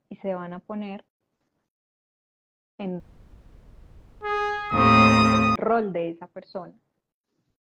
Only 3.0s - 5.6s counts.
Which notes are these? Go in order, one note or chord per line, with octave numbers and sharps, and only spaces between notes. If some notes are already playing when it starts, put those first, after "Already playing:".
G#4
D#2 A2 C4 D#6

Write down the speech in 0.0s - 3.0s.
y se van a poner en